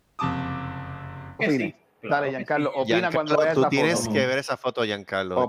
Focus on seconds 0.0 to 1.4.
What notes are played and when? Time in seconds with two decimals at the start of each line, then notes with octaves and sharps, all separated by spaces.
0.19 F#1 F2 C3 A5 D6 D#6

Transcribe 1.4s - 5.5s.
que opine. sí, Dale, Giancarlo, opina Giancarlo, cuando veas tú esa tienes foto. que ver esa foto, Giancarlo.